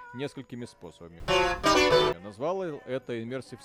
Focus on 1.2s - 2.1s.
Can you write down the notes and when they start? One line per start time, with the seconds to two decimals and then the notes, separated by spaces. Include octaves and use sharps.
1.28 F3 F#3
1.63 G3 D#4
1.75 B3 D4 F#4
1.90 D#2 A4 B4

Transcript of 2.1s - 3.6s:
Я назвал это Immersive